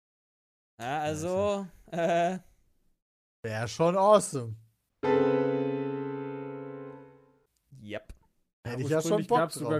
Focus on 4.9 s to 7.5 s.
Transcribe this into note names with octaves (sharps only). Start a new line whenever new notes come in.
C#3 C4 A4 B4